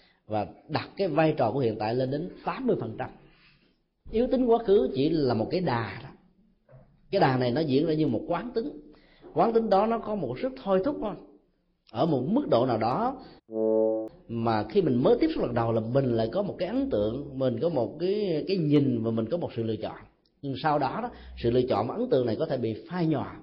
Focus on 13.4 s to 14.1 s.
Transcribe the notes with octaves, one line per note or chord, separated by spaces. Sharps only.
A2